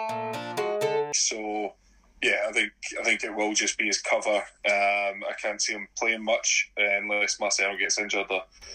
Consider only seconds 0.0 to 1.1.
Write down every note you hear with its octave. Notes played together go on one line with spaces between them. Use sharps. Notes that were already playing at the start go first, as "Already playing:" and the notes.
Already playing: A3
A#2
F3 D4
G#3 F#4
D3 A4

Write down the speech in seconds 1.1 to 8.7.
So yeah, I think I think it will just be his cover. Um, I can't see him playing much unless Marciano gets injured or